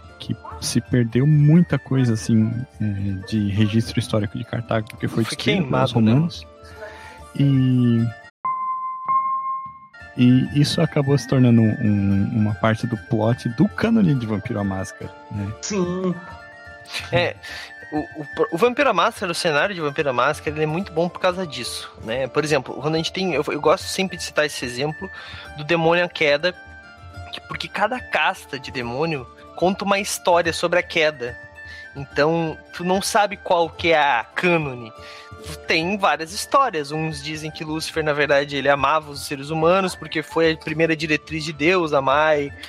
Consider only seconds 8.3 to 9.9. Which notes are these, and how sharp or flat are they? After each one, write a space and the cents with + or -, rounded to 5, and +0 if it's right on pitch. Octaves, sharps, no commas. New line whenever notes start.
C6 -10
C6 +25